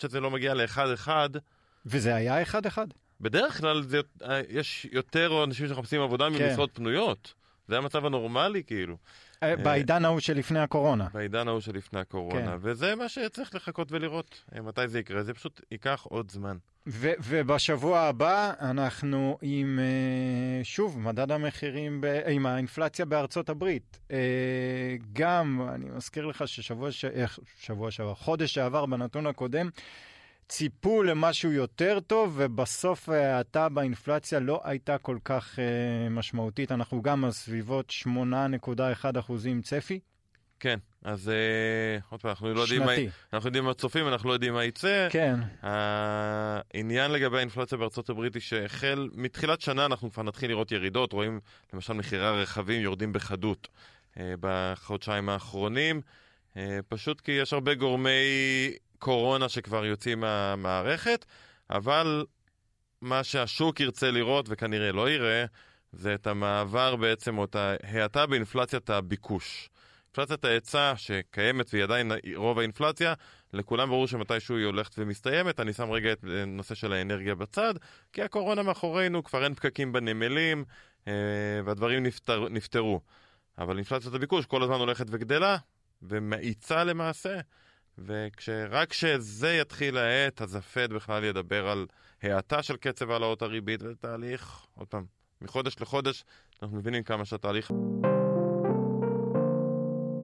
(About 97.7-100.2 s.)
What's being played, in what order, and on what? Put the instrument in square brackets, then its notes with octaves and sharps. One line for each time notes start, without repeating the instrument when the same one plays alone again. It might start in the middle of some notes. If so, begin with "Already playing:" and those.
Already playing: [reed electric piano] A#2 G3 A#3
C3 D#3 G3 C5
F4
G4
C3 G3 A#3 A4
A#4
D3 F3 A#3 C5